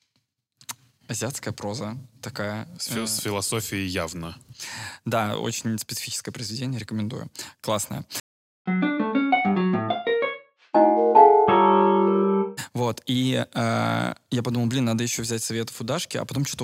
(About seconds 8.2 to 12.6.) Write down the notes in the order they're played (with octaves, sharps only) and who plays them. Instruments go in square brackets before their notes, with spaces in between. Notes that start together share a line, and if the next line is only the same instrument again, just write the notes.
[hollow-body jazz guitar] F#3
D4
A3
C#4
F#5
G2
F#3
A2
F5
A#4
C#5
[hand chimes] A3 F#4 F#5 [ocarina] D#4 [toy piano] E4 D#5 G#5
[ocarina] A#4
[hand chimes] E4 A4 F#5 [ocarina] G#4 [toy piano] F5 G#5 A5
[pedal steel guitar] G3 A4 C#5 [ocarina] F4 [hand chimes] A#5 D#6
[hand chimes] A#4